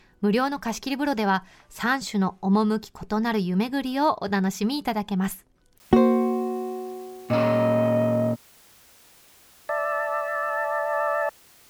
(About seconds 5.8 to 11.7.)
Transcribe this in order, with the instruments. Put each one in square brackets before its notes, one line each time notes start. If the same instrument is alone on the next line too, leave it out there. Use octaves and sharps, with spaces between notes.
[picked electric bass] A#3 [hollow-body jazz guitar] F#4 C5
[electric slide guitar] A#2 C#4 [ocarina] D#5
[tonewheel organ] D5 E5 A5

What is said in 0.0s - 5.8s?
無料の貸し切り風呂では3種の趣異なる湯巡りをお楽しみいただけます。